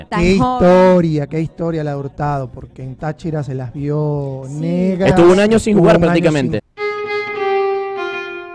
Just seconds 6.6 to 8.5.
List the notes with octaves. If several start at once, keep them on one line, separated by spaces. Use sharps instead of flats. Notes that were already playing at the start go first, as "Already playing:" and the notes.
G#4
G#4
G4
F4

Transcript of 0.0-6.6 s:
tan- tan qué joven. historia, qué historia la de Hurtado, porque en Táchira se las vio Sí. negras. Estuvo un año sin jugar un año prácticamente.